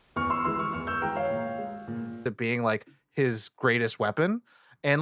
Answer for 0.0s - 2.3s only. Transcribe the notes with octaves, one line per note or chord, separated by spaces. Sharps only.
E2 C#6 F6
C6 E6
E3 G#3 C6 E6
C#6 F6
E2 C#6 F6
E6 G6
E3 G#3 G5 A#5
C#5 F5
A#2
G#3
A#2